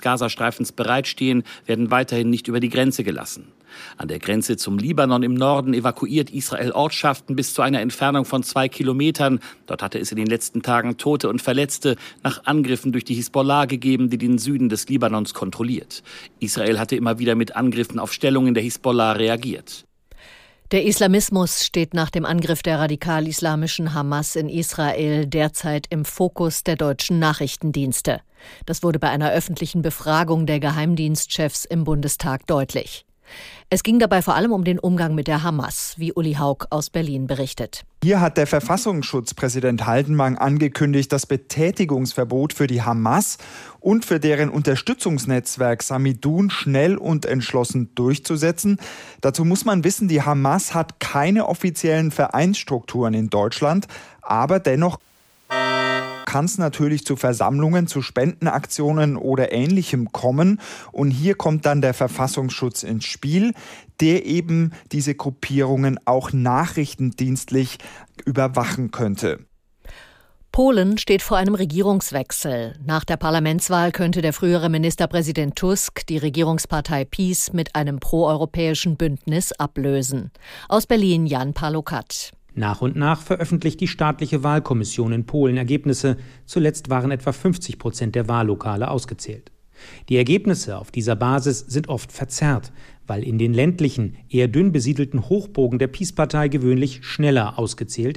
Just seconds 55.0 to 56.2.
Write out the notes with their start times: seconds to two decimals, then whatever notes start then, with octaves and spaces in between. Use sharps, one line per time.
55.51 C3 D#5 E5 A#5 D6 G6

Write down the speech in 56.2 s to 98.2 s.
kann es natürlich zu Versammlungen, zu Spendenaktionen oder ähnlichem kommen. Und hier kommt dann der Verfassungsschutz ins Spiel, der eben diese Gruppierungen auch nachrichtendienstlich überwachen könnte. Polen steht vor einem Regierungswechsel. Nach der Parlamentswahl könnte der frühere Ministerpräsident Tusk die Regierungspartei PiS mit einem proeuropäischen Bündnis ablösen. Aus Berlin Jan Palokat. Nach und nach veröffentlicht die staatliche Wahlkommission in Polen Ergebnisse. Zuletzt waren etwa 50 Prozent der Wahllokale ausgezählt. Die Ergebnisse auf dieser Basis sind oft verzerrt, weil in den ländlichen, eher dünn besiedelten Hochburgen der Peace-Partei gewöhnlich schneller ausgezählt